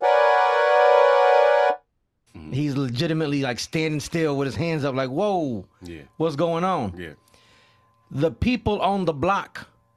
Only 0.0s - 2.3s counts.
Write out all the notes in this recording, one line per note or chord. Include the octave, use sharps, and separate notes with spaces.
A#4 B4 C#5 D5 F#5 G#5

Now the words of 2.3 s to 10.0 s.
Mm-hmm. He's legitimately like standing still with his hands up, like whoa, Yeah. what's going on? Yeah. The people on the block